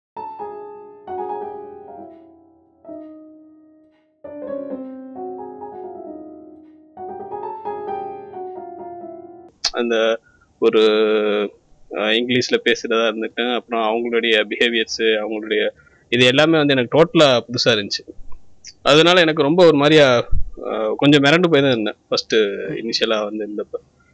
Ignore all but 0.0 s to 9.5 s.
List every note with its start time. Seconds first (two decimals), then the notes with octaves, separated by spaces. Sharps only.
0.16 A4 A5
0.39 G#4 G#5
1.07 F#4 F#5
1.18 G#4 G#5
1.29 G#4 G#5
1.41 G4 G5
1.88 F5
1.97 E4 E5
2.85 E5
2.88 D#4 D#5
4.24 D4 D5
4.42 C5
4.47 C#4 C#5
4.70 C4 C5
5.15 F#4 F#5
5.38 G#4 G#5
5.61 G#4 G#5
5.72 F#4 F#5
5.83 F4 F5
5.95 E4 E5
6.06 D#4 D#5
6.97 F#4 F#5
7.09 G4 G5
7.20 G4 G5
7.31 G#4 G#5
7.43 A4 A5
7.65 G#4 G#5
7.87 G4 G5
8.33 F#4 F#5
8.56 F4 F5
8.78 F4 F5
9.01 E4 E5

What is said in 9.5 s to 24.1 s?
அந்த ஒரு இங்கிலீஷில் இங்கிலீஷ்ல பேசுறதா அப்புறம் அவங்களுடைய பிஹேவியர்ஸ் அவங்களுடைய இது எல்லாமே வந்து எனக்கு டோட்டலா புதுசா இருந்துச்சு. அதனால எனக்கு ரொம்ப ஒரு மாதிரியா அஹ், கொஞ்சம் மிரண்டு போய் தான் இருந்தேன் ஃபர்ஸ்ட் இனிஷியலா வந்து இருந்தப்போ.